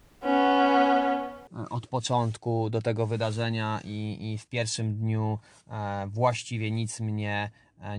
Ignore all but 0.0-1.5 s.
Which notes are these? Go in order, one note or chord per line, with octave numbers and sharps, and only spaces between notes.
B3 C#4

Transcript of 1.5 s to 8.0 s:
od początku do tego wydarzenia i, i w pierwszym dniu e, właściwie nic mnie e,